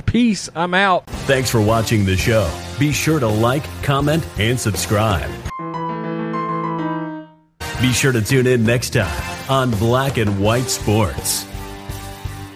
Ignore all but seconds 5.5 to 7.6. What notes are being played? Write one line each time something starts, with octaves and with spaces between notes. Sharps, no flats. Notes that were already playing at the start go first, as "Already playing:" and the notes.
Already playing: C6
E3
E3 B5
A3
E3
A3
A3 C6
E3 C6
E3 B5
D#4 B5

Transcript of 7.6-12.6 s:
Be sure to tune in next time on Black and White Sports.